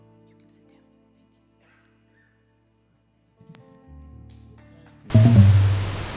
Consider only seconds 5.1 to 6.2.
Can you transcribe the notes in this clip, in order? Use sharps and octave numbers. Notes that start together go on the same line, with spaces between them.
A2
A#2
G2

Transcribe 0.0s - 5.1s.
you can sit down. Thank you.